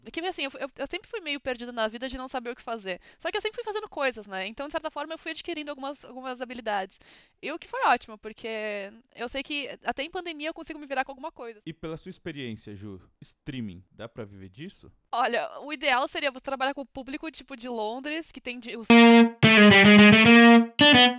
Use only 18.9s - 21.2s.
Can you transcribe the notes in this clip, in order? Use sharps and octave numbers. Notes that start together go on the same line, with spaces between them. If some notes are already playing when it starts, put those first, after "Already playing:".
Already playing: A#3
A3
G#3
G3
G#3
G#3
A3
A#3
D4
B3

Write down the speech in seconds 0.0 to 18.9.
Porque, assim, eu, eu- sempre fui meio perdida na vida de não saber o que fazer. Só que eu sempre fui fazendo coisas, né? Então, de certa forma, eu fui adquirindo algumas, algumas habilidades. E o que foi ótimo, porque eu sei que até em pandemia eu consigo me virar com alguma coisa. E pela sua experiência, Ju, streaming, dá pra viver disso? Olha, o ideal seria você trabalhar com o público, tipo, de Londres, que tem os